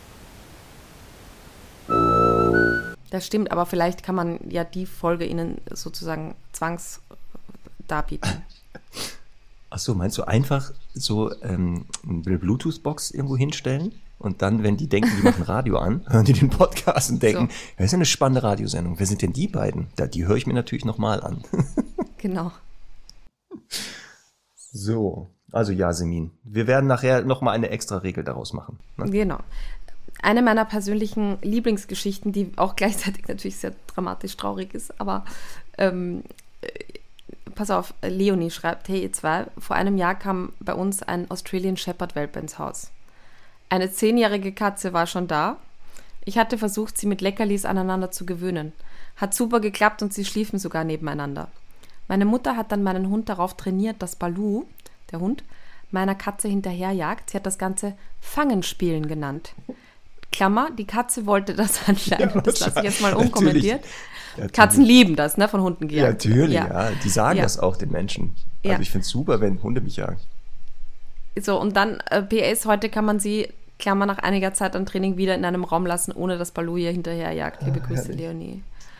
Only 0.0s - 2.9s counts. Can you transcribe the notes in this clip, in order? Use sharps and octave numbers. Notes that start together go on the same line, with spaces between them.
A#1 E6
F#6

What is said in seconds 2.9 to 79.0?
Das stimmt, aber vielleicht kann man ja die Folge ihnen sozusagen zwangs darbieten. Ach so, meinst du einfach so ähm, eine Bluetooth-Box irgendwo hinstellen und dann, wenn die denken, die machen Radio an, hören die den Podcast und denken, So. das ist ja eine spannende Radiosendung. Wer sind denn die beiden? Da, die höre ich mir natürlich nochmal an. Genau. So, also Yasemin, wir werden nachher nochmal eine extra Regel daraus machen. Ne? Genau. Eine meiner persönlichen Lieblingsgeschichten, die auch gleichzeitig natürlich sehr dramatisch traurig ist, aber ähm, äh, pass auf, Leonie schreibt, hey ihr zwei, vor einem Jahr kam bei uns ein Australian Shepherd Welpe ins Haus. Eine zehnjährige Katze war schon da. Ich hatte versucht, sie mit Leckerlis aneinander zu gewöhnen. Hat super geklappt und sie schliefen sogar nebeneinander. Meine Mutter hat dann meinen Hund darauf trainiert, dass Balu, der Hund, meiner Katze hinterherjagt. Sie hat das Ganze Fangenspielen genannt. Klammer, die Katze wollte das anscheinend. das lasse ich jetzt mal unkommentiert. Natürlich. Katzen lieben das, ne, von Hunden Ja, gejagt. natürlich, ja. Die sagen Ja. das auch den Menschen. Also Ja. ich finde es super, wenn Hunde mich jagen. So, und dann äh, PS, heute kann man sie, Klammer, nach einiger Zeit am Training wieder in einem Raum lassen, ohne dass Balu ihr hinterherjagt. Liebe Grüße, Ah, herrlich. Leonie.